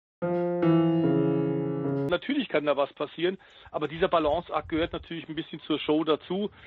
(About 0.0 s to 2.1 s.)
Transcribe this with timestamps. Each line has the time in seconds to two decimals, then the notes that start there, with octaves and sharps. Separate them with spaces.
0.22 F3
0.62 E3
1.04 C#3
1.84 C#3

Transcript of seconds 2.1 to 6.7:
Natürlich kann da was passieren. Aber dieser Balanceakt gehört natürlich ein bisschen zur Show dazu.